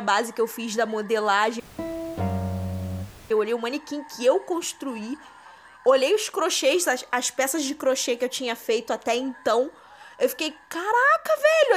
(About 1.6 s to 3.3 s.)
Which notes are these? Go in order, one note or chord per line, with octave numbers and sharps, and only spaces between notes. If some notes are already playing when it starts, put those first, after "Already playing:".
E4
F#2 G3 F5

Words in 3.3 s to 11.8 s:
Eu olhei o manequim que eu construí. Olhei os crochês, as, as peças de crochê que eu tinha feito até então. Eu fiquei, caraca, velho,